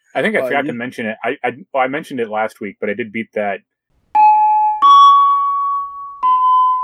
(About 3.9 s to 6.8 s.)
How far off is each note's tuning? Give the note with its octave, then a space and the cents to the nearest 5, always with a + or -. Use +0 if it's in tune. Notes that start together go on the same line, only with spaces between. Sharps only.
G#5 +45
C#6 +25
B5 +45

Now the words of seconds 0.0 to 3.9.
I think I Oh, forgot you- to mention it. I I, well, I mentioned it last week, but I did beat that